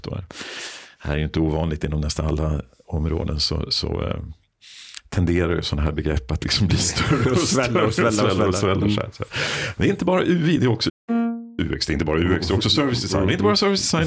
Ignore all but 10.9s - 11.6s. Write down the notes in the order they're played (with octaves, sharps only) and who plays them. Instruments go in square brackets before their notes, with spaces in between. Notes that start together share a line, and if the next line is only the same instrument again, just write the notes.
[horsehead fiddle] A#3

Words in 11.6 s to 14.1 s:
UX. Det är inte bara UX, det är också service design. Det är inte bara service design,